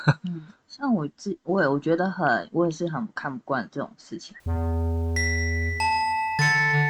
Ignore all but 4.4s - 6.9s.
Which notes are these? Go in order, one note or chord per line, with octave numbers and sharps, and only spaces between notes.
E2
B6
A5
D3 A6 C#7